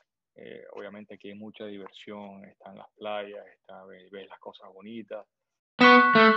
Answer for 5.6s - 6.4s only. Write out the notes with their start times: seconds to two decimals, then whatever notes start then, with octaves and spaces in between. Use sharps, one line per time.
5.81 B3 C#6 F#6 B6 E7
6.15 A3